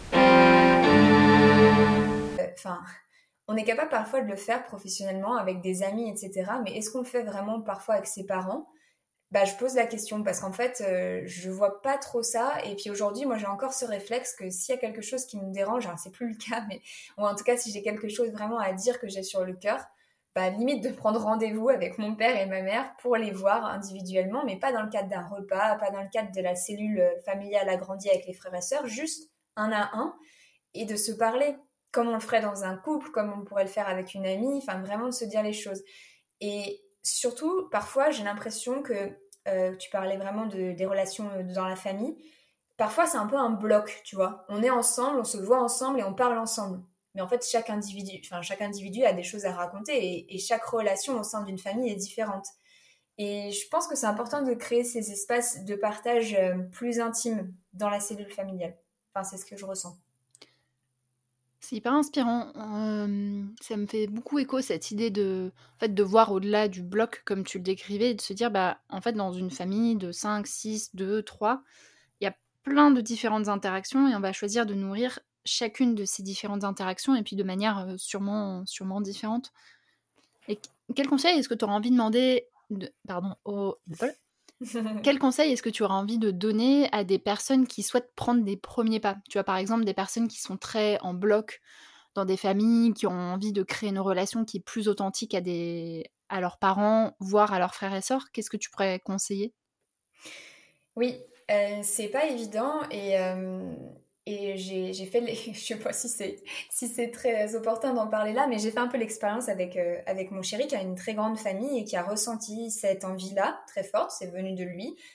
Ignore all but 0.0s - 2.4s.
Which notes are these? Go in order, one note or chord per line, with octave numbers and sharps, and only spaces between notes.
F3 G3 C4
G#2 D3 A3 D4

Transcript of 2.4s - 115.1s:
Enfin, on est capable parfois de le faire professionnellement avec des amis, etc. Mais est-ce qu'on le fait vraiment parfois avec ses parents? Bah, je pose la question parce qu'en fait, euh, je vois pas trop ça. Et puis aujourd'hui, moi, j'ai encore ce réflexe que s'il y a quelque chose qui me dérange, alors c'est plus le cas, mais ou en tout cas, si j'ai quelque chose vraiment à dire que j'ai sur le cœur, bah, limite de prendre rendez-vous avec mon père et ma mère pour les voir individuellement, mais pas dans le cadre d'un repas, pas dans le cadre de la cellule familiale agrandie avec les frères et sœurs, juste un à un, et de se parler comme on le ferait dans un couple, comme on pourrait le faire avec une amie, enfin vraiment de se dire les choses. Et surtout, parfois, j'ai l'impression que euh, tu parlais vraiment de, des relations euh, dans la famille. Parfois, c'est un peu un bloc, tu vois. On est ensemble, on se voit ensemble et on parle ensemble. Mais en fait, chaque individu, enfin, chaque individu a des choses à raconter et, chaque relation au sein d'une famille est différente. Et je pense que c'est important de créer ces espaces de partage euh, plus intimes dans la cellule familiale. Enfin, c'est ce que je ressens. C'est hyper inspirant. Euh, ça me fait beaucoup écho cette idée de, fait, de voir au-delà du bloc comme tu le décrivais et de se dire, bah, en fait, dans une famille de 5, 6, 2, 3, il y a plein de différentes interactions et on va choisir de nourrir chacune de ces différentes interactions et puis de manière euh, sûrement, sûrement différente. Et quel conseil est-ce que tu auras envie de demander de, pardon, au, quel conseil est-ce que tu auras envie de donner à des personnes qui souhaitent prendre des premiers pas? Tu vois, par exemple, des personnes qui sont très en bloc dans des familles, qui ont envie de créer une relation qui est plus authentique à, des... à leurs parents, voire à leurs frères et sœurs. Qu'est-ce que tu pourrais conseiller? Oui, euh, c'est pas évident et euh, et j'ai fait, les, je sais pas si c'est si c'est très opportun d'en parler là, mais j'ai fait un peu l'expérience avec euh, avec mon chéri qui a une très grande famille et qui a ressenti cette envie-là très forte, c'est venu de lui.